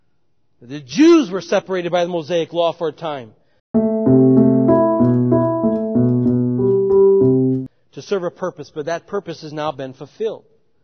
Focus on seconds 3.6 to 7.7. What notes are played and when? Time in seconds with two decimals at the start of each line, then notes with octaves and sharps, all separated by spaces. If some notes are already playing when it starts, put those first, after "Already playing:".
3.74 A3
4.06 C3
4.37 A3
4.68 E4
4.99 B2
5.32 E4
5.63 A3
5.95 B2
6.25 B2
6.58 G3
6.90 G3
7.21 C3